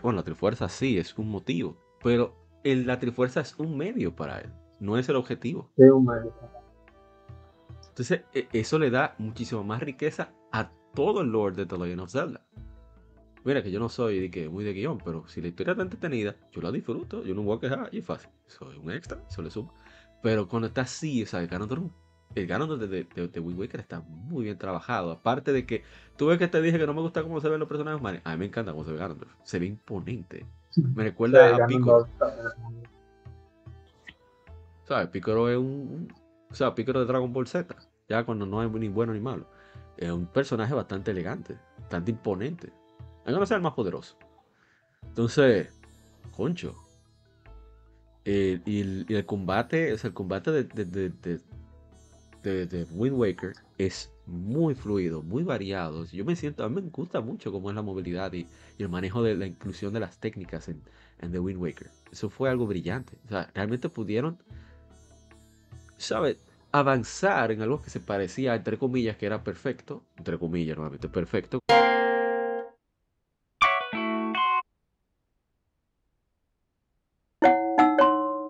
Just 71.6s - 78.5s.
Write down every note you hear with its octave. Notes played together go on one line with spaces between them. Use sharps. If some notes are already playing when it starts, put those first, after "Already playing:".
A#3 C4
C#5 E5 F#5 C#6 D6
B4
A3 E4 F#4
F#4 C6
E4 C#5 F#5
D#4 F#5 E6
C#5 C6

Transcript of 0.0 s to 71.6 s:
Bueno, la Trifuerza sí, es un motivo. Pero la Trifuerza es un medio para él, no es el objetivo. Es un medio. Entonces, e, eso le da muchísimo más riqueza a todo el lore de The Legend of Zelda. Mira que yo no soy de que muy de guion, pero si la historia está entretenida, yo la disfruto, yo no voy a quejar y es fácil. Soy un extra, eso le suma. Pero cuando está así, o sea, el Ganondorf, el Ganondorf de, de, de, Wind Waker está muy bien trabajado. Aparte de que, tú ves que te dije que no me gusta cómo se ven los personajes, man, a mí me encanta cómo se ve Ganondorf. Se ve imponente. Me recuerda a Piccolo. ¿Sabes? Piccolo es un, O sea, Piccolo de Dragon Ball Z. Ya cuando no es ni bueno ni malo. Es un personaje bastante elegante. Bastante imponente. Aunque no sea el más poderoso. Entonces, concho. y, el, combate, es el combate de, de, de, de, Wind Waker es muy fluido, muy variado. Yo me siento, a mí me gusta mucho cómo es la movilidad y, el manejo de la inclusión de las técnicas en, en, The Wind Waker. Eso fue algo brillante. O sea, realmente pudieron, ¿sabes? Avanzar en algo que se parecía, entre comillas, que era perfecto, entre comillas, nuevamente perfecto,